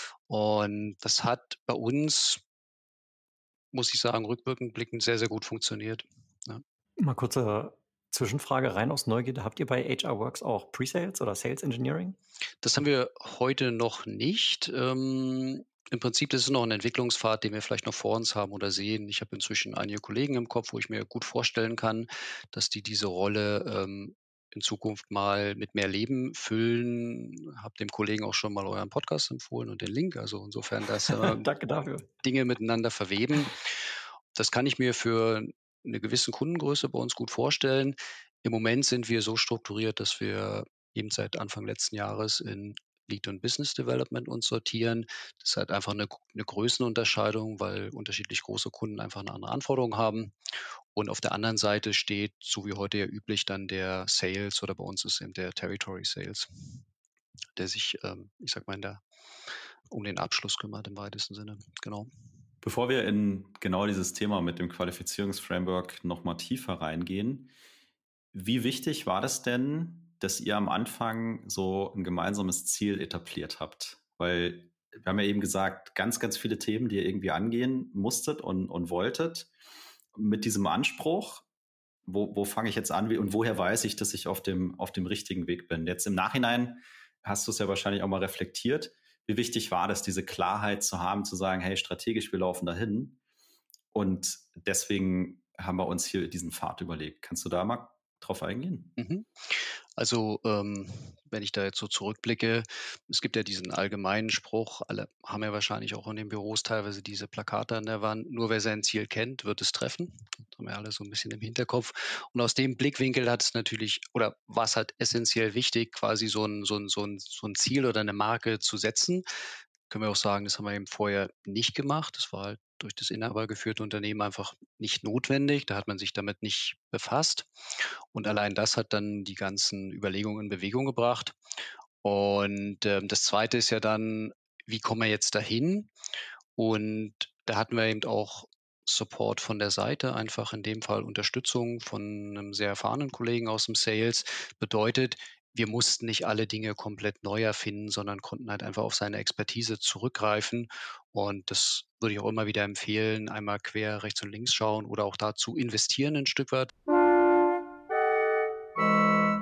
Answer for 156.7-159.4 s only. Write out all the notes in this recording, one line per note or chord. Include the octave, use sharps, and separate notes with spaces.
D4 F4
G4 A4 D#5 F#5
C2 E3 G#3 B5 C#6 E6